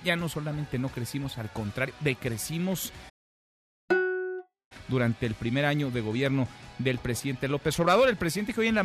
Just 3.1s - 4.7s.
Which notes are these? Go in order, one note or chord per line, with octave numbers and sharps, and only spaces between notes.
F#4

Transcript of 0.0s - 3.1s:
Ya no solamente no crecimos, al contrario, decrecimos